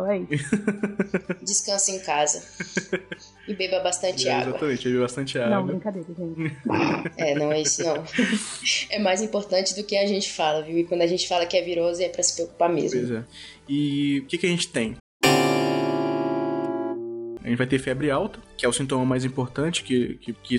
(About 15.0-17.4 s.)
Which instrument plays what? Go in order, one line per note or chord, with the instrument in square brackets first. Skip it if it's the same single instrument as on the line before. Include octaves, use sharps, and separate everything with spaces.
[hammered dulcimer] A#2 D6 [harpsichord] D3 C4 D5 [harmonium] C#4 E4 [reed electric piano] G4